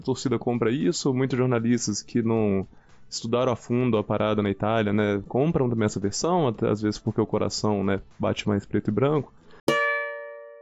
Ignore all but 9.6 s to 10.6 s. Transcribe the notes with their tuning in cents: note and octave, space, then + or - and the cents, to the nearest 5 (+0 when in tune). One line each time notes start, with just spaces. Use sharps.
A#4 +0 D5 -25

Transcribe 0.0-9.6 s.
da torcida compra isso, muitos jornalistas que não estudaram a fundo a parada na Itália, né, compram também essa versão, até às vezes porque o coração, né, bate mais preto e branco.